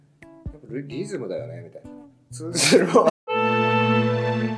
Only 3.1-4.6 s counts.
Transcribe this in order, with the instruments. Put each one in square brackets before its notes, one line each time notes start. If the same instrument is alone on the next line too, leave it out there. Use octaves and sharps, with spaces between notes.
[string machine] A#2 A3 A5 [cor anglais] A4 [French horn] B4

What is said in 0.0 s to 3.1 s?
やっぱリリズムだよねみたいな。通ずるもの。